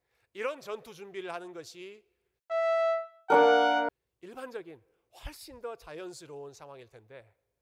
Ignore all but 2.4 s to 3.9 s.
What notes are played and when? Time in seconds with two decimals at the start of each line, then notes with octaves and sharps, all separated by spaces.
2.51 E5
3.30 A#3 D4 A#4 F#5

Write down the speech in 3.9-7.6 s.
일반적인 훨씬 더 자연스러운 상황일 텐데